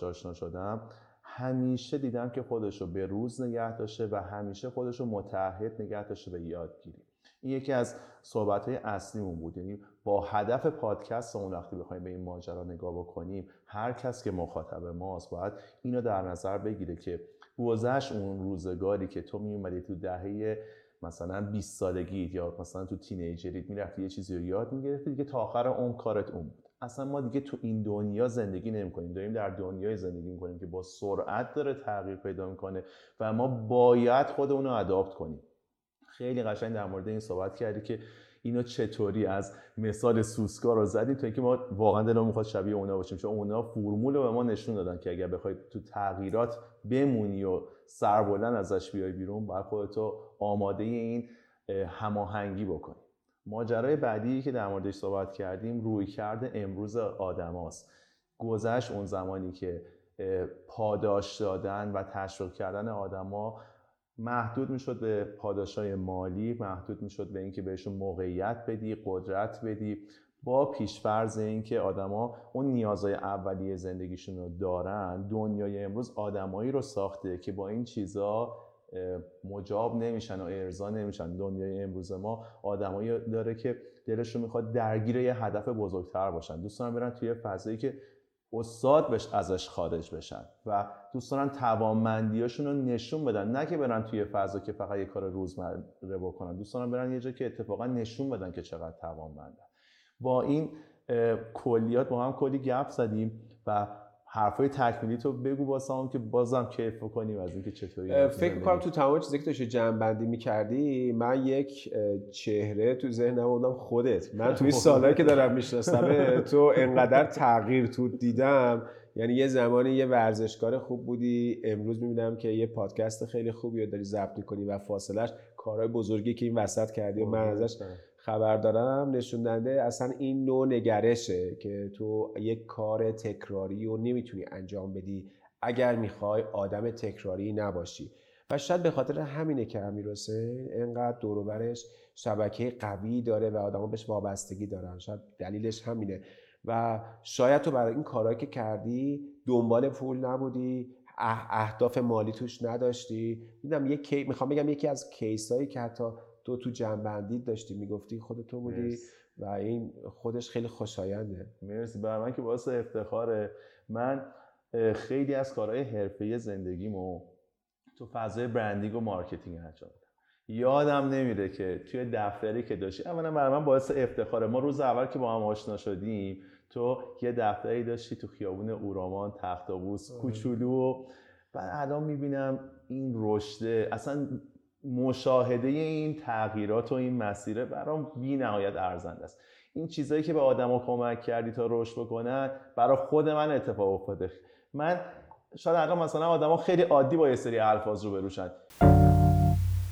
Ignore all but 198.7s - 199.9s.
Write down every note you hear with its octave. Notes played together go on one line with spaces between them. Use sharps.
A#1 F#2 D3 F#3 F5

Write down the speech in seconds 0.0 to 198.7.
آشنا شدم همیشه دیدم که خودش رو به روز نگه داشته و همیشه خودش رو متحد نگه داشته به یادگیری این یکی از صحبت های اصلیمون بود. یعنی با هدف پادکست اون وقتی بخوایم به این ماجرا نگاه بکنیم هر کس که مخاطب ماست باید اینو در نظر بگیره که گذشت اون روزگاری که تو میومدی تو دهه مثلا 20 سالگیت یا مثلا تو تینیجریت می‌رفتی یه چیزی رو یاد می‌گرفتی دیگه تا آخر اون کارت اون بود. اصلا ما دیگه تو این دنیا زندگی نمی کنیم داریم در دنیای زندگی می‌کنیم که با سرعت داره تغییر پیدا می‌کنه و ما باید خودمون رو اداپت کنیم. خیلی قشنگ در مورد این صحبت کردی که اینو چطوری از مثال سوسکا رو زدی تا اینکه ما واقعا دلمون می‌خواد شبیه اونا باشیم. چون اونا فرمول رو به ما نشون دادن که اگر بخوای تو تغییرات بمونی و سر بلند ازش بیای بیرون باید خودتو آماده این هماهنگی بکنی. ماجرای بعدی که در موردش صحبت کردیم روی کرده امروز آدماست. گذشت اون زمانی که پاداش دادن و تشویق کردن آدما محدود می‌شد به پاداشای مالی محدود می‌شد به اینکه بهشون موقعیت بدی قدرت بدی. با پیشفرض اینکه آدما اون نیازهای اولیه زندگیشون رو دارن دنیای امروز آدمایی رو ساخته که با این چیزا مجاب نمیشن و ارضا نمیشن. دنیای امروز ما آدمایی داره که دلشون می‌خواد درگیر یه هدف بزرگتر باشن. دوستان برن توی فضایی که استاد بش ازش خارج بشن و دوست دارن توانمندیاشون رو نشون بدن. نه که برن توی فضا که فقط یه کار روزمره بکنن. دوست دارن برن یه جا که اتفاقا نشون بدن که چقدر توانمندن. با این کلیات با هم کلی گپ زدیم و حرفای تکمیلی تو بگو واسه که بازم کیف کنیم از اینکه چطوری فکر می‌کنم تو تمام چیزی که داشتی جمع بندی می‌کردی من یک چهره تو ذهنم بودم خودت. من توی سالهایی که دارم می‌شناسم تو انقدر تغییر تو دیدم یعنی یه زمانی یه ورزشکار خوب بودی امروز می‌بینم که یه پادکست خیلی خوبی رو داری ضبط می‌کنی و فاصلش کارهای بزرگی که این وسط کردی و من ازش خبر دارم نشون دهنده اصلا این نوع نگرشه که تو یک کار تکراری رو نمی‌تونی انجام بدی اگر می‌خوای آدم تکراری نباشی. و شاید به خاطر همینه که امیر حسین انقدر دوروبرش شبکه قوی داره و آدما بهش وابستگی دارن. شاید دلیلش همینه. و شاید تو برای این کارهایی که کردی دنبال پول نبودی اهداف مالی توش نداشتی. می‌دونم یک می‌خوام بگم یکی از کیسایی که حتی تو تو جنبندی داشتی می‌گفتی خود تو بودی و این خودش خیلی خوشاینده. مرسی. بر من که باعث افتخاره. من خیلی از کارهای حرفه زندگیمو تو فضای branding و marketing انجام یادم نمیره که توی دفتری که داشتی اولا برای من باعث افتخاره. ما روز اول که با هم آشنا شدیم تو یه دفتری داشتی تو خیابون اورامان تختابوس کوچولو و الان می‌بینم این رشده اصلا مشاهده این تغییرات و این مسیره برام بی نهایت ارزنده است. این چیزهایی که به آدما کمک کردی تا رشد بکنن برای خود من اتفاق افتاده. من شاید الان مثلا آدما خیلی عادی با یه سری الفاظ رو بروشن